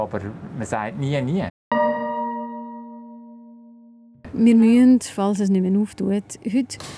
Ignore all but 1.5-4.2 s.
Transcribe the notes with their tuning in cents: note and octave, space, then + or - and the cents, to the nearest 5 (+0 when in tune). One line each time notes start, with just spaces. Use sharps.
A#3 +0 D5 +45 A#5 +35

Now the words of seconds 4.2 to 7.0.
Wir müssen, falls es nicht mehr auftut, heute